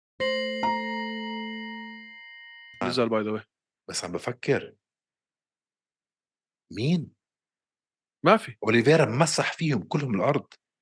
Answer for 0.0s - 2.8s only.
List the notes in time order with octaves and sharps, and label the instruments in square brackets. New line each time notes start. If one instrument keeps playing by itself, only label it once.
[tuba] A3 [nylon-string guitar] C5 [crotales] A#6 C7 F#7
[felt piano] A#5